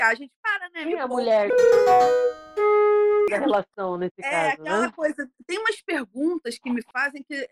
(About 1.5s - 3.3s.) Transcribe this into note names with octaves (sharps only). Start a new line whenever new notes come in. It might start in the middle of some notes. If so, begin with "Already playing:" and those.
Already playing: B4
A#4
G#4
F#4
D#4
G#4